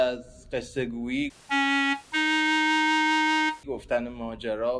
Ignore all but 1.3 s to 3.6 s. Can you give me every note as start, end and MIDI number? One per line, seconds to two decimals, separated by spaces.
1.50 1.92 61
2.13 3.48 63